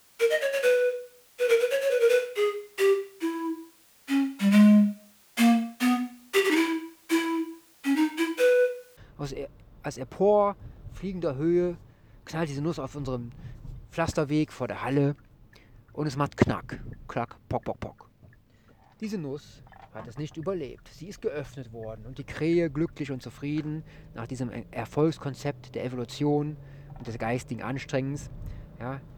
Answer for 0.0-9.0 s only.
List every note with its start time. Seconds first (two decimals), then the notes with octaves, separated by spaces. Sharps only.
0.20 A#4
0.30 D#5
0.41 C#5
0.53 C#5
0.63 B4
1.39 B4
1.49 A#4
1.60 B4
1.70 C#5
1.81 C#5
1.91 B4
2.00 A#4
2.09 B4
2.36 G#4
2.79 G4
3.21 E4
4.09 C#4
4.40 G3
4.51 G#3
5.38 A#3
5.81 B3
6.34 G4
6.45 G4
6.51 D#4
6.56 E4
7.10 E4
7.85 C#4
7.96 D#4
8.18 E4
8.38 B4